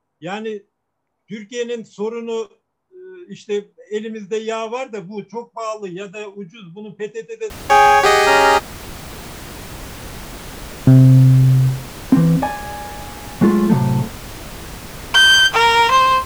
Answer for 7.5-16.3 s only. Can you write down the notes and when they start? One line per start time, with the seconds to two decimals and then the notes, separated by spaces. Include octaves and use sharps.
7.70 G#4 C#5 G5 G#5
8.03 G4 G#4 D#5 F#5
8.27 C#4 A#5 F6
10.87 C3
12.12 E3 C4
12.42 D5 G#5
13.41 F#3 G#3 A3 F4
13.70 A2 C3 F3 F#3 A3
15.14 G6
15.54 A#4
15.91 C5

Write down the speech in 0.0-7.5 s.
Yani Türkiye'nin sorunu e, işte elimizde yağ var da bu çok pahalı ya da ucuz bunu PTT'de